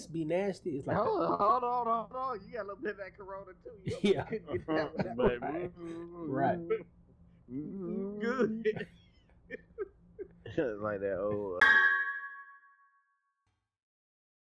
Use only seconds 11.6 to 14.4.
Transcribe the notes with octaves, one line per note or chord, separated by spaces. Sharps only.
C#6 G6 G#6 A#6